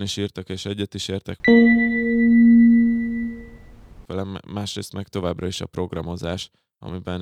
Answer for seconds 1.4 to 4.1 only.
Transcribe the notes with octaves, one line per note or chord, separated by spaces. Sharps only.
A#3 B6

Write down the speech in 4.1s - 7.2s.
velem, másrészt meg továbbra is a programozás, amiben